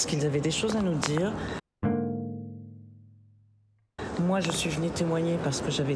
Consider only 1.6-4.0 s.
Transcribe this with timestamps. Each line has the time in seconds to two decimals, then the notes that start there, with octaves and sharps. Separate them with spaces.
1.83 G#2 D3 A#3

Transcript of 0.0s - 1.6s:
qu'ils avaient des choses à nous dire.